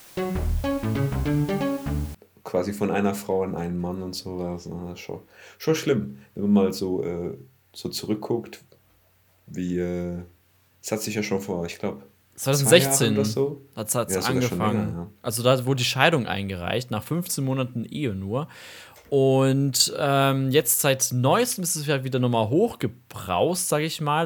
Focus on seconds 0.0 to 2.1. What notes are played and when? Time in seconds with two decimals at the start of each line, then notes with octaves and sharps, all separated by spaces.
0.17 F#3
0.35 D#1
0.64 C#4
0.83 A2
0.95 C#3
1.12 C2
1.26 D3
1.49 G3
1.61 C#4
1.86 D2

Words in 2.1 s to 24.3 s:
quasi von einer Frau an einen Mann und sowas. Na, schon, schon schlimm, wenn man mal so, äh, so zurückguckt, wie äh, es hat sich ja schon vor, ich glaube, 2016 so. hat es ja, angefangen. Länger, ja. Also da wurde die Scheidung eingereicht, nach 15 Monaten Ehe nur. Und ähm, jetzt seit neuestem ist es ja wieder nochmal hochgebraust, sage ich mal.